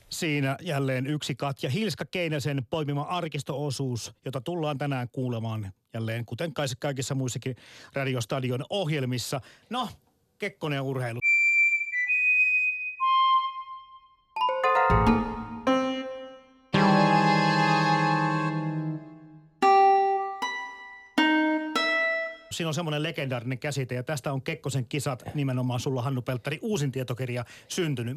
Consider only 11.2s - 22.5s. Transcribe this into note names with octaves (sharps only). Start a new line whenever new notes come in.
D7
B6
D#7
C6
A5 B5
C5
A4 C5 F#5 C6 D#6 A6
B4 F5 F#5 A#5 F6
A1 A3 G#4
A#3 D#4 A4
C4
D#3 E3 G3 G#4 C5 C#5 A5
G4
B5
D#4
E5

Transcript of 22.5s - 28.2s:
Siinä on semmoinen legendaarinen käsite ja tästä on Kekkosen kisat nimenomaan sulla Hannu Pelttari uusin tietokirja syntynyt.